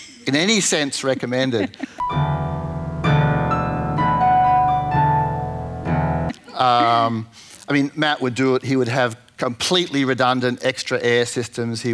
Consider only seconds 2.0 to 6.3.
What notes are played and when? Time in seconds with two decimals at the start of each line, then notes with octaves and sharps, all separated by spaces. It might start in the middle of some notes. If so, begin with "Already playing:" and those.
Already playing: B5
2.09 F#1 E2 D3 D6
3.04 E1 D2 D3 D6
3.51 E6
3.97 E1 D2 D3 B5
4.21 F#5
4.44 B5
4.68 D6
4.91 E1 E2 D3 A5
5.85 E1 E2 D3